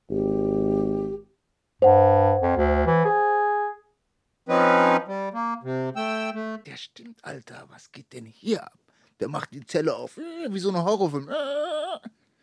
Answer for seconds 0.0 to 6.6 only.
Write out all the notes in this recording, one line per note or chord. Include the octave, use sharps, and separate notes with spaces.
G#1 G4
G2 C5 F#5
F2
D2
E3
G#4
F3 C4 C#4 D#4 B4
G3
A#3
C3
A3 G5 E6
A3